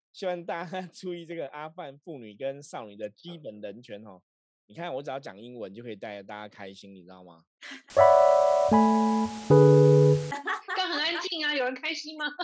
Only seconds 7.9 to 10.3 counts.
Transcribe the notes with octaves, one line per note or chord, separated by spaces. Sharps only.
C#5 D5 E5 F#5 B5
A3 G#5 B5
D3 G#4 B4